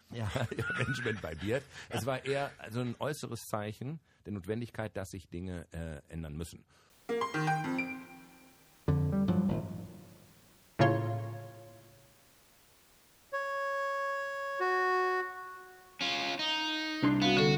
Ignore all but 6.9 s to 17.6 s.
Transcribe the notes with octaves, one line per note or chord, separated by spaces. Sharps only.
A#3
C6
D#3
G5
F2
D7
F2 D3
G3
G2 F3 F#3
G#1 A#2
A2 C#3 A#3 F4 C#5 C6
C#5
F#4
C#4 F4
D#4
C2 D4 C6
B3 F#4 F5
D3 F#4 A4